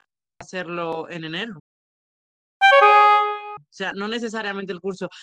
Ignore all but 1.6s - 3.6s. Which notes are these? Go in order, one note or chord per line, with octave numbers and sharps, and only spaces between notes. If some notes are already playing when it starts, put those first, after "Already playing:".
G5
C#5
G#4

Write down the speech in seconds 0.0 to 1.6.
hacerlo en enero.